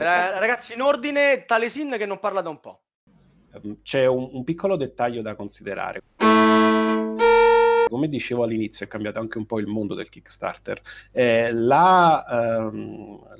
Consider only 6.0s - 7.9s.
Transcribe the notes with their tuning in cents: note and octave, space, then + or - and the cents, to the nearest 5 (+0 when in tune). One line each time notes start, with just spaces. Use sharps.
A3 +0 E4 -20
A#4 +0 A5 +30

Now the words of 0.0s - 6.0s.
Ragazzi, in ordine, Talesin che non parla da un po'. Ehm, c'è un, un, piccolo dettaglio da considerare.